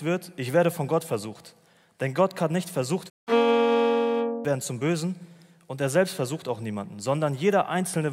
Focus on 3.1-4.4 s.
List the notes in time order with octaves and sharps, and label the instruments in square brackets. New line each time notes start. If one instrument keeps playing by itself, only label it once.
[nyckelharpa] A#3 C#4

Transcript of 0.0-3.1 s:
wird, ich werde von Gott versucht. Denn Gott kann nicht versucht